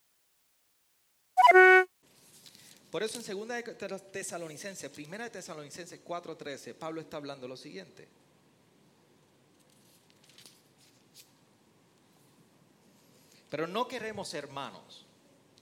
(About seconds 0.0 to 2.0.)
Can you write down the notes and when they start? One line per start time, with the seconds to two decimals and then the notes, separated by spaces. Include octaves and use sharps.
1.37 F#5
1.43 B5
1.48 F5
1.53 F#4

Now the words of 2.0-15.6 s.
Por eso en segunda de Tesalonicenses, primera de Tesalonicenses 4:13, Pablo está hablando lo siguiente. Pero no queremos, hermanos,